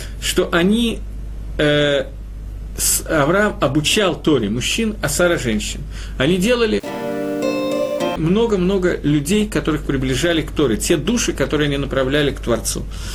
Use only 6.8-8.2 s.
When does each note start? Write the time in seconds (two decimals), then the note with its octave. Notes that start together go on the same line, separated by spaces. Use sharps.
6.83 D3 G3 A#3 D4
7.42 C5
7.71 D5
8.00 F3 C4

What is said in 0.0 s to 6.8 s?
что они э, Авраам обучал Торе мужчин, а Сара женщин. Они делали